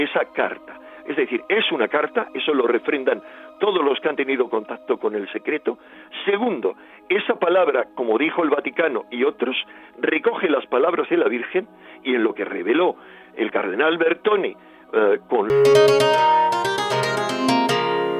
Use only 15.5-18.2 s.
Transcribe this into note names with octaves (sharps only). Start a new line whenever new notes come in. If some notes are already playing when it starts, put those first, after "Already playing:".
Already playing: C#3 G#3
C#4
D#4
C#4
D#4
A#2 G3
F4
G4
G#4
C3 F3 G#3 A#4
A#4
G#4
C4
A#3
C#3 F3 G#3 A#3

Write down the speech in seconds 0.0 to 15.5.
esa carta. Es decir, es una carta, eso lo refrendan todos los que han tenido contacto con el secreto. Segundo, esa palabra, como dijo el Vaticano y otros, recoge las palabras de la Virgen y en lo que reveló el cardenal Bertone eh, con